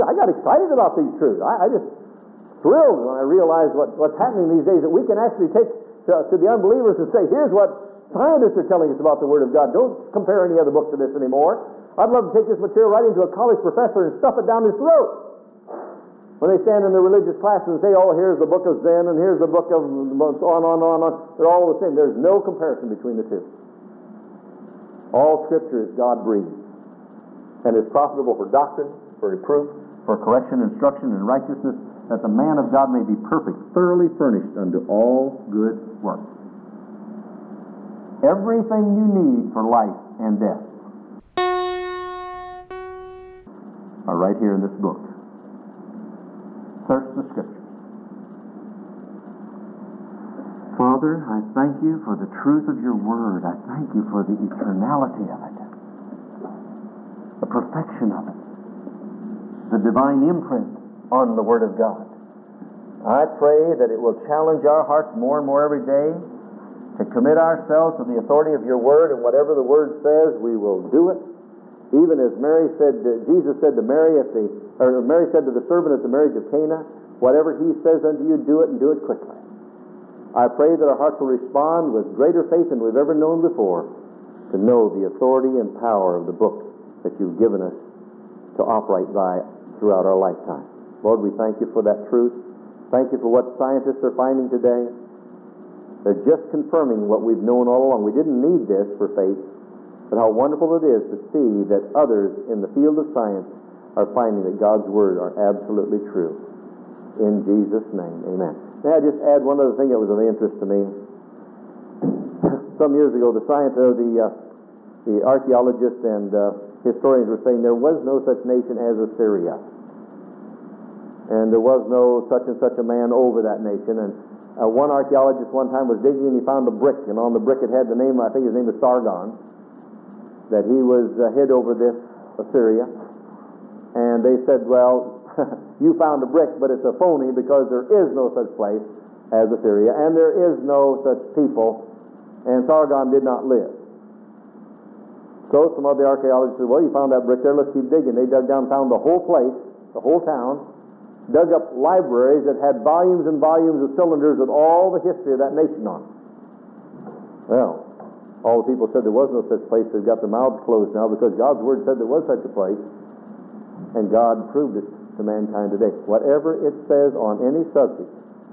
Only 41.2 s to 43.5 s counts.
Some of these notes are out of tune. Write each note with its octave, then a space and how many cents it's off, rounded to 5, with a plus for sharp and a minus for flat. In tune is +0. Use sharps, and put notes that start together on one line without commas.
F#4 -35
F#4 +10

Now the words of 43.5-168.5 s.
are right here in this book. Search the Scriptures. Father, I thank you for the truth of your word. I thank you for the eternality of it, the perfection of it, the divine imprint on the Word of God. I pray that it will challenge our hearts more and more every day to commit ourselves to the authority of your Word, and whatever the Word says, we will do it. Even as Mary said, Jesus said to Mary at the, or Mary said to the servant at the marriage of Cana, whatever he says unto you, do it and do it quickly. I pray that our hearts will respond with greater faith than we've ever known before to know the authority and power of the book that you've given us to operate by throughout our lifetime. Lord, we thank you for that truth. Thank you for what scientists are finding today. They're just confirming what we've known all along. We didn't need this for faith, but how wonderful it is to see that others in the field of science are finding that God's Word are absolutely true. In Jesus' name, amen. May I just add one other thing that was of interest to me? Some years ago, the science, uh, the uh, the archaeologists and uh, historians were saying there was no such nation as Assyria, and there was no such and such a man over that nation. And uh, one archaeologist one time was digging and he found a brick, and on the brick it had the name, I think his name was Sargon, that he was uh, head over this Assyria. And they said, well, you found a brick, but it's a phony because there is no such place as Assyria, and there is no such people, and Sargon did not live. So some other archaeologists said, well, you found that brick there, let's keep digging. They dug down, found the whole place, the whole town, dug up libraries that had volumes and volumes of cylinders with all the history of that nation on them. Well, all the people said there was no such place. They've got their mouths closed now because God's Word said there was such a place, and God proved it to mankind today. Whatever it says on any subject,